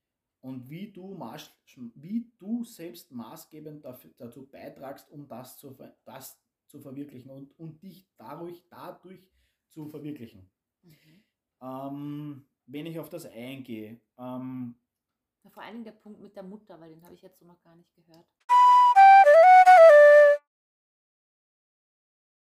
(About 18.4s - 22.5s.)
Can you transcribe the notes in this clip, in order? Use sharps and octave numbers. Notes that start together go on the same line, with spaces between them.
B5
G5
D5
E5
F#5
F#5
E5
D5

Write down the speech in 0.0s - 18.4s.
und wie du, maß, wie du selbst maßgebend dafür, dazu beitragst, um das zu, das zu verwirklichen und, und dich dadurch, dadurch zu verwirklichen. Mhm. Ähm, wenn ich auf das eingehe. Ähm, vor allem der Punkt mit der Mutter, weil den habe ich jetzt so noch gar nicht gehört.